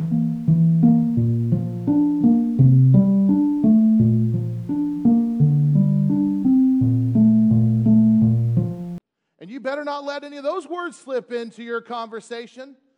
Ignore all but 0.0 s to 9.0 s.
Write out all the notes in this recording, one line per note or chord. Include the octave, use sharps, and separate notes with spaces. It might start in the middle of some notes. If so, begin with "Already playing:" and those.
Already playing: E3
A#3
E3
A#3
A#2
F3
D4
A#3
C3
G3
D4
A3
A#2
F3
D4
A#3
D3
G3
D4
C4
A#2
A3
A#2
A3
A#2
F3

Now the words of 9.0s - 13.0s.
And you better not let any of those words slip into your conversation.